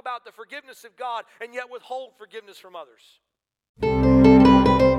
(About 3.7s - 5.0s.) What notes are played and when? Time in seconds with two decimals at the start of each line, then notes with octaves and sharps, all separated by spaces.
3.82 C2 C3 G3 A4
4.03 C5
4.24 A4
4.40 A4
4.45 B4
4.66 B4
4.79 C5